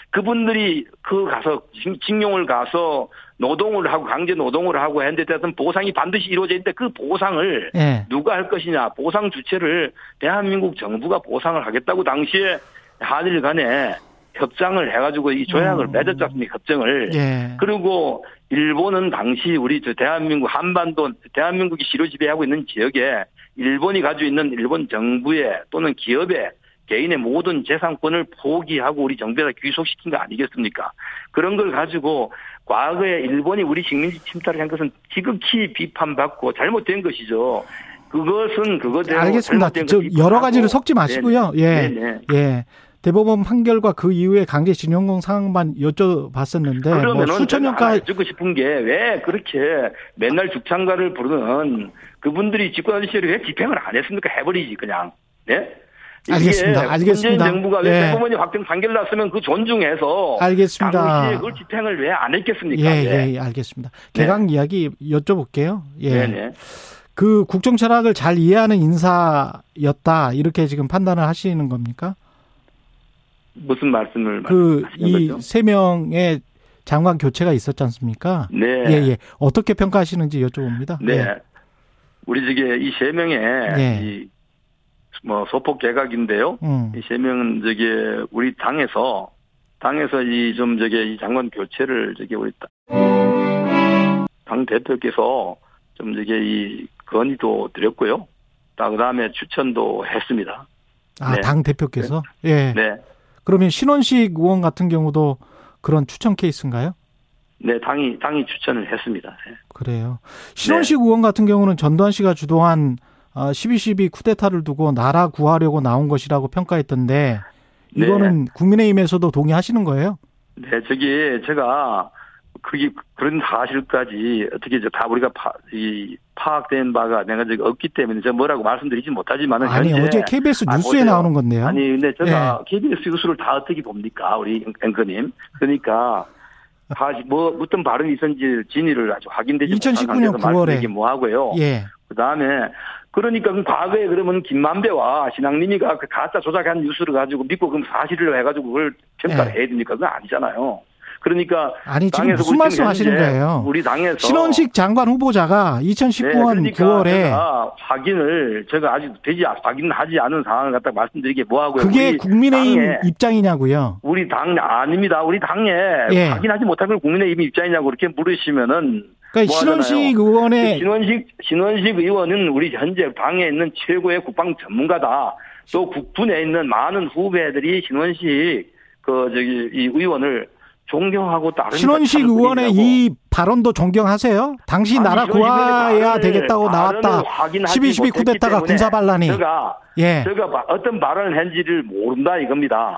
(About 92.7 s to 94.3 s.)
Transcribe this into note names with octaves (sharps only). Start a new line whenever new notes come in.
B2 G3 B3 D4
D3 G3 D4
D3 G3 C#4 E4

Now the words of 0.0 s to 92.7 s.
그분들이 그 가서 징용을 가서 노동을 하고 강제 노동을 하고 했는데 대한 보상이 반드시 이루어져 있는데 그 보상을 예. 누가 할 것이냐 보상 주체를 대한민국 정부가 보상을 하겠다고 당시에 한일 간에 협상을 해가지고 이 조약을 음. 맺었지 않습니까? 협정을. 예. 그리고 일본은 당시 우리 저 대한민국 한반도 대한민국이 시로 지배하고 있는 지역에 일본이 가지고 있는 일본 정부의 또는 기업의 개인의 모든 재산권을 포기하고 우리 정부에다 귀속시킨 거 아니겠습니까? 그런 걸 가지고 과거에 일본이 우리 식민지 침탈을 한 것은 지극히 비판받고 잘못된 것이죠. 그것은 그거대로 알겠습니다. 저 여러 가지를 섞지 마시고요. 네네. 예. 네네. 예. 대법원 판결과 그 이후에 강제징용공 상황만 여쭤봤었는데 뭐 수천 년까지 듣고 싶은 게 왜 그렇게 맨날 죽창가를 부르는 그분들이 집권하는 시절에 왜 집행을 안 했습니까? 해버리지 그냥. 네? 알겠습니다. 알겠습니다. 문재인 정부가 왜 예. 대법원이 확정 판결 났으면 그 존중해서 알겠습니다. 당시에 그걸 집행을 왜 안 했겠습니까? 예, 네. 예, 예, 알겠습니다. 개강 이야기 여쭤볼게요. 예. 네네. 그 국정 철학을 잘 이해하는 인사였다. 이렇게 지금 판단을 하시는 겁니까? 무슨 말씀을 그 이? 세 명의 장관 교체가 있었지 않습니까? 네. 예, 예. 어떻게 평가하시는지 여쭤봅니다. 네. 예. 우리 저기 이세 명의 네. 이뭐 소폭 개각인데요. 음. 이세 명은 저기 우리 당에서 당에서 이 좀 저기 이 장관 교체를 저기 우리